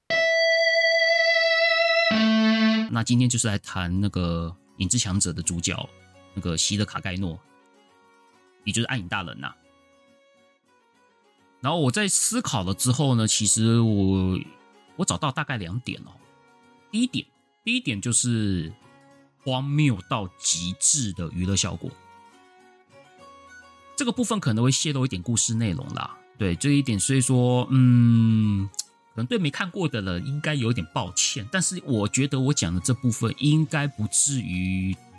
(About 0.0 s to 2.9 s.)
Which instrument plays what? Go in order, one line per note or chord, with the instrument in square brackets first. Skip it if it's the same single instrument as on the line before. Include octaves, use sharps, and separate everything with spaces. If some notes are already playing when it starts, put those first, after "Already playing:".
[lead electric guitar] E5
A3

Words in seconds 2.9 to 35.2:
那今天就是来谈那个影之强者的主角，那个席德卡盖诺，也就是暗影大人呐、然后我在思考了之后呢，其实我我找到大概两点哦。第一点，第一点就是荒谬到极致的娱乐效果，这个部分可能会泄露一点故事内容啦。对这一点，所以说，嗯，可能对没看过的人应该有点抱歉，但是我觉得我讲的这部分应该不至于